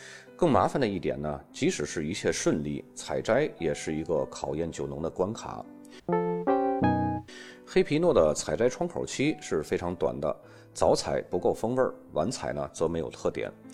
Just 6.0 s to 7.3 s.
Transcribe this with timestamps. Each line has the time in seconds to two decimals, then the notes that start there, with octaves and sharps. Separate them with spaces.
6.09 F3 A4
6.47 C#4 G4 C5 G5
6.82 F#2 B2 D#4 G#5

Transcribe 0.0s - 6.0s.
更麻烦的一点呢，即使是一切顺利，采摘也是一个考验酒农的关卡。